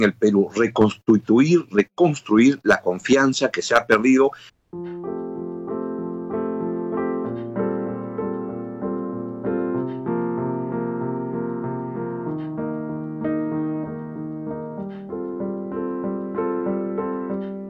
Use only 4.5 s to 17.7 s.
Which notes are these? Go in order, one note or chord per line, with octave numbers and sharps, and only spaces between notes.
F3
A3 C4 G4
F3
A3 C4 G4
F3
A3 C4 G4
F3
A3 C4 G4
A#2
G3 C4 F4 A4
A#2
G3 C4 F4 A4
A#2
G3 C4 F4 A4
A#2
G3 C4 F4 A4
C3
F3 A#3
C3
F3 A#3
C3
F3 A#3
C3
F3 A#3
D#3
A#3 D#4
D#3
A#3 D#4
D#3
A#3 D#4
D#3
A#3 D#4
G3
C4 F4 A4
G3
C4 F4 A4
G3
C4 F4 A4
G3
C4 F4 A4
G3